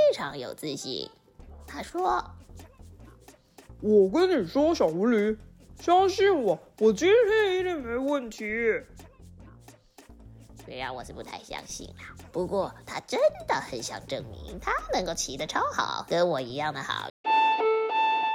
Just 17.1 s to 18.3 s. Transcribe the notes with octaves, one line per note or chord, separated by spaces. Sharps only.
A5
A4
A5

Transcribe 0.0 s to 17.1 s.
常有自信，他说：“我跟你说，小狐狸，相信我，我今天一定没问题。”虽然我是不太相信啦，不过他真的很想证明他能够骑得超好，跟我一样的好。